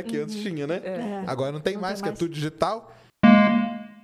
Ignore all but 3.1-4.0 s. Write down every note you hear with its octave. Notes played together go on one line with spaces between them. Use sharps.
G#3 A#3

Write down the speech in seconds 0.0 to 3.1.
Que antes tinha, né? É. Agora não tem Não mais, tem que é mais. tudo digital.